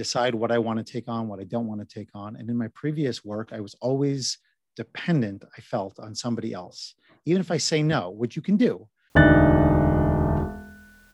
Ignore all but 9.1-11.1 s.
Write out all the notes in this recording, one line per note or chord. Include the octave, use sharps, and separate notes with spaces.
E1 D2 D4 D#4 F#6 A6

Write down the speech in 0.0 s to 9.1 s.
decide what I want to take on, what I don't want to take on. And in my previous work, I was always dependent, I felt, on somebody else. Even if I say no, which you can do,